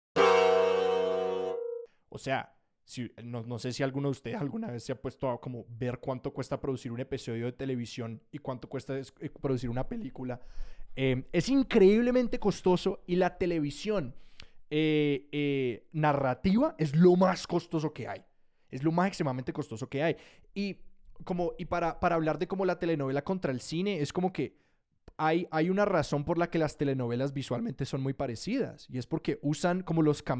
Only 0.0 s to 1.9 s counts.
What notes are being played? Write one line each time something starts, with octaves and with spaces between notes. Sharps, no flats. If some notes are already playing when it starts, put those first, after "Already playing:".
F#2 G4 A#4 B4